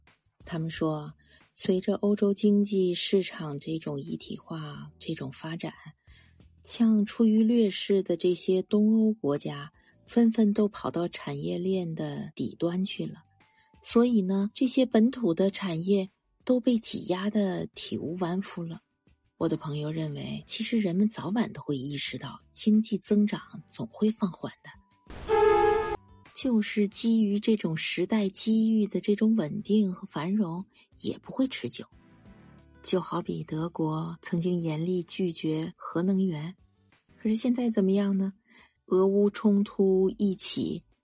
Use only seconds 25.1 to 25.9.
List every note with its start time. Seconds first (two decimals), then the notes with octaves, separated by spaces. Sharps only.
25.30 F4 G#4 A4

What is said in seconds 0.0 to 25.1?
他们说，随着欧洲经济市场这种一体化这种发展，像处于劣势的这些东欧国家，纷纷都跑到产业链的底端去了。所以呢，这些本土的产业都被挤压的体无完肤了。我的朋友认为，其实人们早晚都会意识到，经济增长总会放缓的，